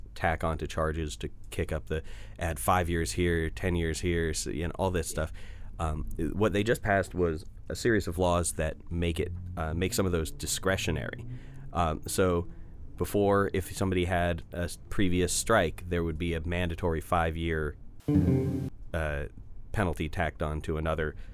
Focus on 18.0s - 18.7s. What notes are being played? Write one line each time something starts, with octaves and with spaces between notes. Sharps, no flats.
D3
F#2
F2
C3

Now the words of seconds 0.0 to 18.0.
tack onto charges to kick up the add five years here, ten years here, so, you know, all this stuff. Um, what they just passed was a series of laws that make it uh, make some of those discretionary. Um, so before, if somebody had a previous strike, there would be a mandatory five year